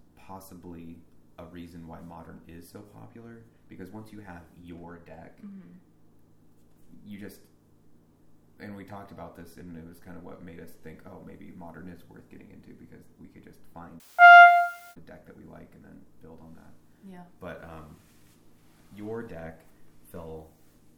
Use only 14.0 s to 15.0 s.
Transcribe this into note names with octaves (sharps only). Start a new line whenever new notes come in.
F5